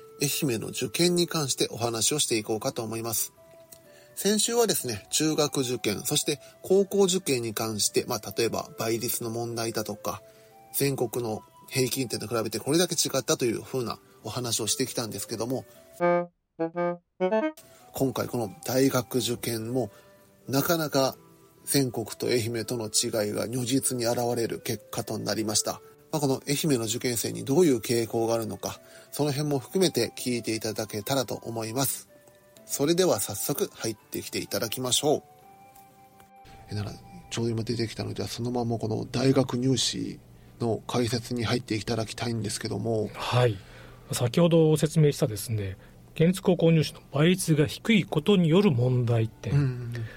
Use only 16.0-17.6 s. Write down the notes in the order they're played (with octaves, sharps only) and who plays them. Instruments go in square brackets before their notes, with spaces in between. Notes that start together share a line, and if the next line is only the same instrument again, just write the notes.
[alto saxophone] F3
E3
F3
F#3
A3
D#4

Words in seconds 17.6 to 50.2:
今回この大学受験もなかなか全国と愛媛との違いが如実に現れる結果となりました。まあ、この愛媛の受験生にどういう傾向があるのか、その辺も含めて聞いていただけたらと思います。それでは早速入ってきていただきましょう。えなら、ちょうど今出てきたので、そのままこの大学入試の解説に入っていただきたいんですけども。はい。先ほど説明したですね、県立高校入試の倍率が低いことによる問題点。